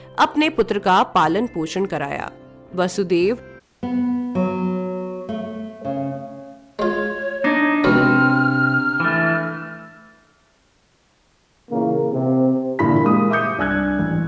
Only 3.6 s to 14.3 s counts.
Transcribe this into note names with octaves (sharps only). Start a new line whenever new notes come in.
B3
F#3
A3
C#3
G#3 F4 C#5
D4 D#4
C#2 C3 F#3 B3 F6
E3 A3
A#2 C#3 E3 A#3
C3 C4
A#2 D3 E3 E4 B5 B6
G#3 A#3 G4 D#6
E5 D6 D#6 G6 C#7
C2 D4 G#5 E6 F#6 G#6
A1